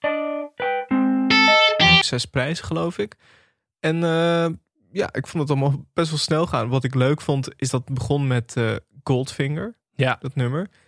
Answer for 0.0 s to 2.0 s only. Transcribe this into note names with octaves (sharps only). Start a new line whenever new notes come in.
D4 D5 D#5
B4 G5
G#3 C4
A4
D#5
E2 G#2 F3 G4